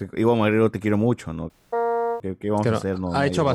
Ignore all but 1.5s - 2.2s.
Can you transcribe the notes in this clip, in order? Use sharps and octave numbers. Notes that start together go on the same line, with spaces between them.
A#3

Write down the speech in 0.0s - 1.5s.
Iwan McGregor te quiero mucho, ¿no?